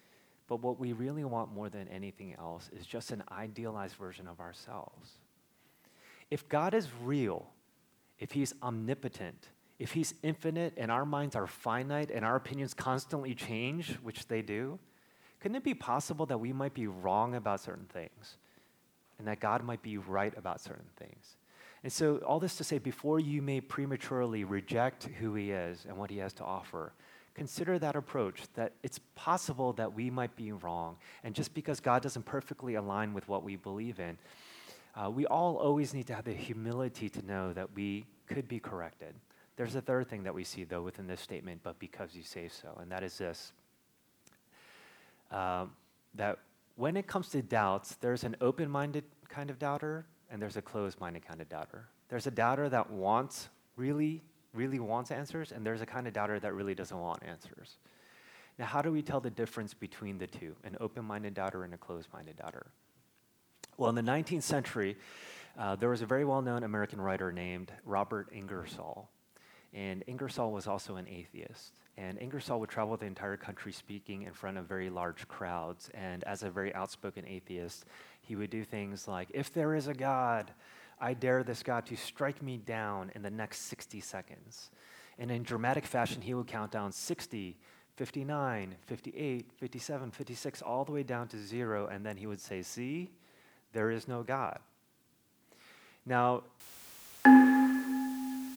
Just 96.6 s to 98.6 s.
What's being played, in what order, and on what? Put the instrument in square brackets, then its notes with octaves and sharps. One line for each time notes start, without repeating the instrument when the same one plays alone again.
[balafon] C4